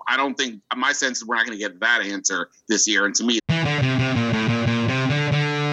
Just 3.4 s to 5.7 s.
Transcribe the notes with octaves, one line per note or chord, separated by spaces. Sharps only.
E3
D3
C3
C3
A#2
A2
A#2
A#2
C3
D3
D3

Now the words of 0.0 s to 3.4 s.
I don't think. My sense is we're not going to get that answer this year, and to me,